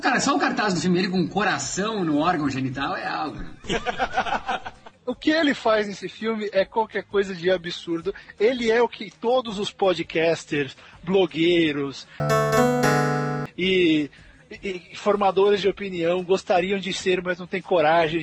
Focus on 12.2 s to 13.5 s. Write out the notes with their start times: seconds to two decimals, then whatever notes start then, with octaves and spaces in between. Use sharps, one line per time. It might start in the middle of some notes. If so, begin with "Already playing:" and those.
Already playing: D2 D3
12.30 A3
12.53 A3
12.57 B3
12.83 D3 G#3